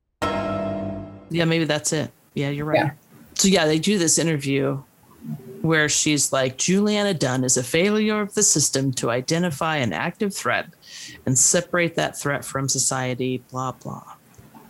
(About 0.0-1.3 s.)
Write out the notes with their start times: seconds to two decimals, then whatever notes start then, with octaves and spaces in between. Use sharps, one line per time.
0.22 G#1 G2 A#3 F4 E5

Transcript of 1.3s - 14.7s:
Yeah, maybe that's it. Yeah, you're right. Yeah. So yeah, they do this interview where she's like, Julianna Dunne is a failure of the system to identify an active threat and separate that threat from society, blah blah.